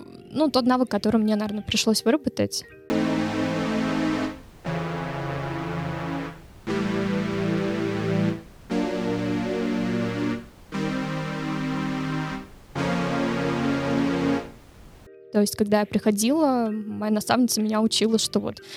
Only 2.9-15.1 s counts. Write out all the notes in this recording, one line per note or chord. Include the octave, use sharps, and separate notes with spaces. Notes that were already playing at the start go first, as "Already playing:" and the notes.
Already playing: G#2 E3 A3 C4 D#4
F2 C#3 E3
A2 E3 G3
A#2 F#3 A#3 D4
D#3 G3 C4
F2 C#3 F3 A#3 C#4